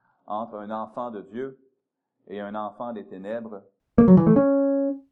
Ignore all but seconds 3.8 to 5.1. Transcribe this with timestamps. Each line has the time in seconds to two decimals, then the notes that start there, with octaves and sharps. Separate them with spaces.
3.98 A#3
4.08 F#3
4.17 E3
4.27 A3
4.36 C#4